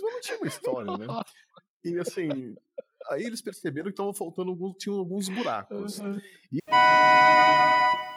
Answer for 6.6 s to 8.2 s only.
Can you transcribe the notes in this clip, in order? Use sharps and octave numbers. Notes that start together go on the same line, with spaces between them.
D#5 F#5 B5